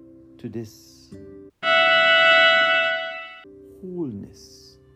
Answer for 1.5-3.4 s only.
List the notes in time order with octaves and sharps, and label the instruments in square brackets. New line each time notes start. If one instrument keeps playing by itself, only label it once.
[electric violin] E5 F#5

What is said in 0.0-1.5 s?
to this